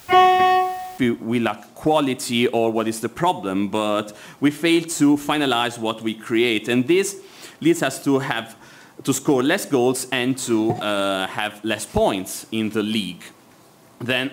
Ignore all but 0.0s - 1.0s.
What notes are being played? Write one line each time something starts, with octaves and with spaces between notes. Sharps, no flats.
F#4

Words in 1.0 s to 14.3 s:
we, lack quality or what is the problem, but we fail to finalize what we create. And this leads us to have to score less goals and to uh, have less points in the league. Then